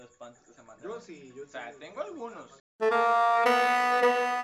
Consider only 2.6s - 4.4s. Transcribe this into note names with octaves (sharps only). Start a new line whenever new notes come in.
A3
A#3
B3
B3